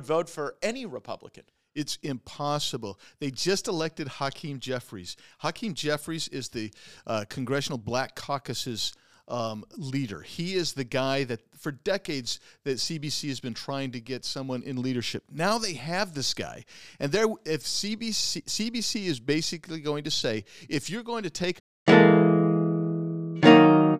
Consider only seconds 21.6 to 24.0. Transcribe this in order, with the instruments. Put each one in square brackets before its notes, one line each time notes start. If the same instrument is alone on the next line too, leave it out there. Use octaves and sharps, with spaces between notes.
[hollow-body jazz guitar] E3 G#3 A#3 A4
D#3 F#3 A#3 D#4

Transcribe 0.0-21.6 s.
vote for any Republican? It's impossible. They just elected Hakeem Jeffries. Hakeem Jeffries is the uh, Congressional Black Caucus's um, leader. He is the guy that for decades that CBC has been trying to get someone in leadership. Now they have this guy, and there, if CBC CBC is basically going to say, if you're going to take